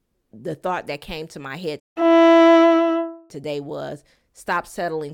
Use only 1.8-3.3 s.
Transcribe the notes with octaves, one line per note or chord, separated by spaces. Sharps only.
E4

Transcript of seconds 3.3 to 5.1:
today was stop settling